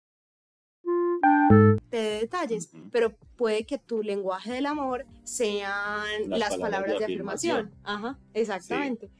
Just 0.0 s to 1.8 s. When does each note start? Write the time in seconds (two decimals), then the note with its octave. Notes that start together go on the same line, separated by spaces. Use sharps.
0.87 F4
1.23 D4 G5
1.50 G#2 A4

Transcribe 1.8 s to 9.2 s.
de detalles, pero puede que tu lenguaje del amor sean las, palabras, de afirmación. Ajá, exactamente.